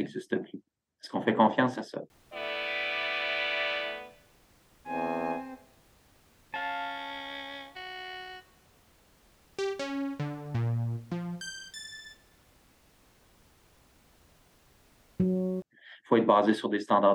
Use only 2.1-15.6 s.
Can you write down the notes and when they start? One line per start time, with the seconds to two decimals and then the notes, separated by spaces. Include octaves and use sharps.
2.33 D2 A3 B3 E4 D5
4.87 E2 C4 G#5
6.54 C#4 F5 A5
7.76 F#4
9.59 G4
9.79 C#4
10.20 D3
10.55 A#2
11.12 F3
11.41 G6
11.74 A6
15.20 F#3